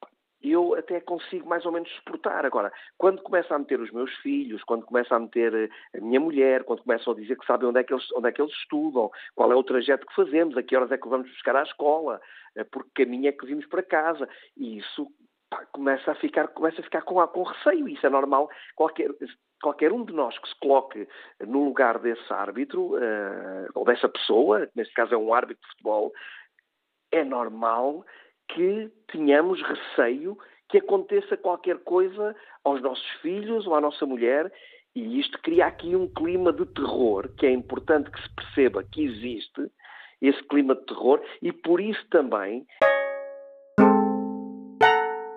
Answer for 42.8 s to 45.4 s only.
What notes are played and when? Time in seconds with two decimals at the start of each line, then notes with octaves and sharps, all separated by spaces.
42.82 C#5 D#5 G#5
43.78 G#3 C4 A4
44.81 A4 F#5 A#5